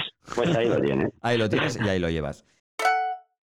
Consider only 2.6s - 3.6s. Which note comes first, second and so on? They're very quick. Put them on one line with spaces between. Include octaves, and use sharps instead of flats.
A4 E5 F#5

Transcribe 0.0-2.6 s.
Pues ahí lo tienes. Ahí lo tienes y ahí lo llevas.